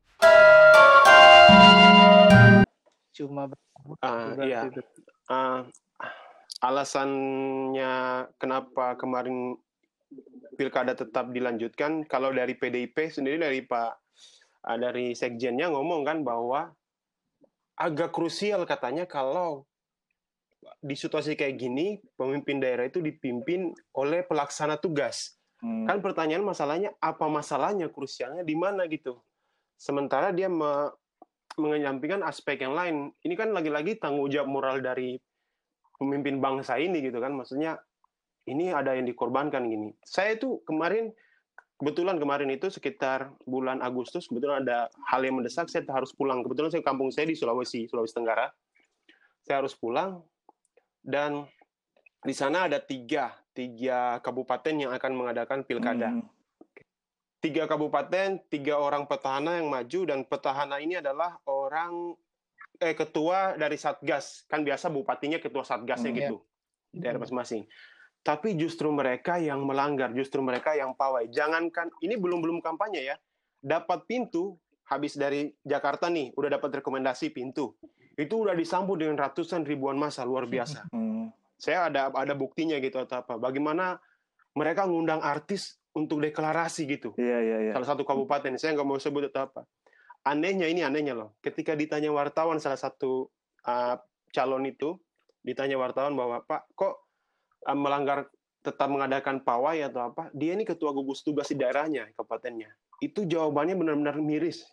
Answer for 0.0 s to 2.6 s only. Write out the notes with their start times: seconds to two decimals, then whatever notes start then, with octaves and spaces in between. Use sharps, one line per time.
0.22 D#5 E5 G#5 B5 F6
0.74 C#5 D5 A5 D6
1.05 F4 D#5 F5 G5
1.49 F#3 G#3 B5
1.96 D#5
2.30 A#2 G3 G5